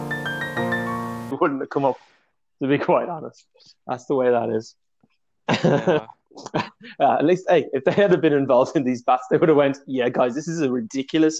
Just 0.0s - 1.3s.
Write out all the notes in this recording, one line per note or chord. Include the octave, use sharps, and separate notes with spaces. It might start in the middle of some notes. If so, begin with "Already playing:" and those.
Already playing: D3 F3 A#3
A6
G6
A#6
A#2 F3 A#3 A#6
A6
C#6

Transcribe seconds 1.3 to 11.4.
wouldn't have come up, to be quite honest. That's the way that is. Yeah. Uh, at least, hey, if they had been involved in these bats, they would have went, yeah, guys, this is a ridiculous